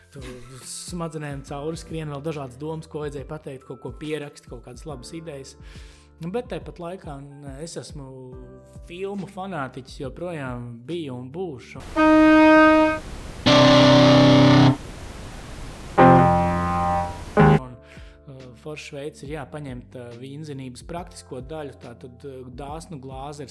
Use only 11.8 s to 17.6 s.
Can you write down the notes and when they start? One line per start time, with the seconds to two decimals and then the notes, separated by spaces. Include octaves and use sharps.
11.97 D#4
13.47 C3 D4
15.98 F2 C3 F3 C4
16.19 F2
17.37 D#2 G#3